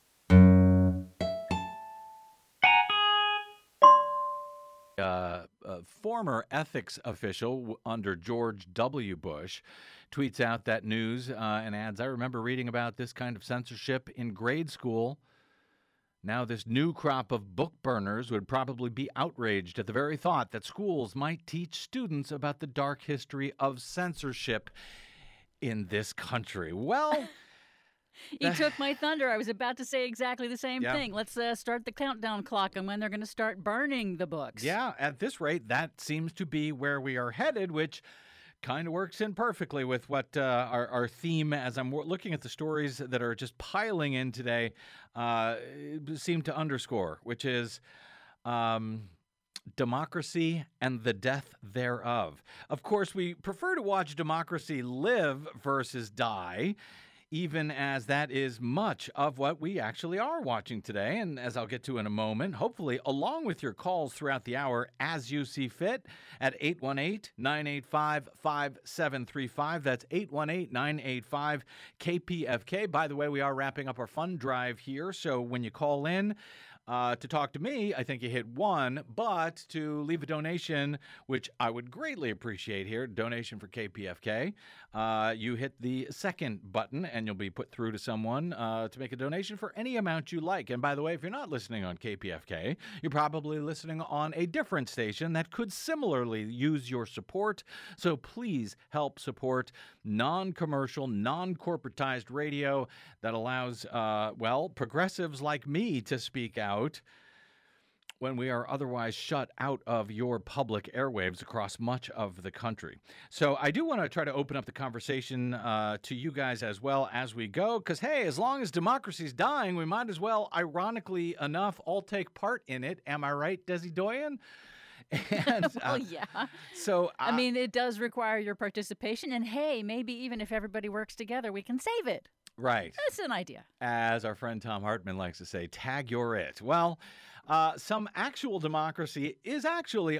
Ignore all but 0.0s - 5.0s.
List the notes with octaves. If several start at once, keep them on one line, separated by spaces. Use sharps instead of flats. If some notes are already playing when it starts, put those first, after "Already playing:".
F#2
E5
A5
F#5 G#5 A#5
G#4
D5 C6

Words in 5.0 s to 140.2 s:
uh, uh, former ethics official under George W. Bush, tweets out that news uh, and adds I remember reading about this kind of censorship in grade school. Now, this new crop of book burners would probably be outraged at the very thought that schools might teach students about the dark history of censorship in this country. Well, you took my thunder. I was about to say exactly the same yeah. thing. Let's uh, start the countdown clock on when they're going to start burning the books. Yeah, at this rate, that seems to be where we are headed, which kind of works in perfectly with what uh, our, our theme as I'm looking at the stories that are just piling in today uh, seem to underscore, which is. Um, democracy and the death thereof. Of course, we prefer to watch democracy live versus die even as that is much of what we actually are watching today. And as I'll get to in a moment, hopefully, along with your calls throughout the hour as you see fit at 818 985 5735. That's 818 985 KPFK. By the way, we are wrapping up our fund drive here. So when you call in, uh, to talk to me, I think you hit one, but to leave a donation, which I would greatly appreciate here, donation for KPFK, uh, you hit the second button and you'll be put through to someone uh, to make a donation for any amount you like. And by the way, if you're not listening on KPFK, you're probably listening on a different station that could similarly use your support. So please help support non commercial, non corporatized radio that allows, uh, well, progressives like me to speak out out when we are otherwise shut out of your public airwaves across much of the country. So I do want to try to open up the conversation uh, to you guys as well as we go, because hey, as long as democracy's dying, we might as well, ironically enough, all take part in it. Am I right, Desi Doyen? And, well, uh, yeah. So I uh, mean, it does require your participation, and hey, maybe even if everybody works together, we can save it. Right. That's an idea. As our friend Thom Hartmann likes to say, tag your it. Well, uh, some actual democracy is actually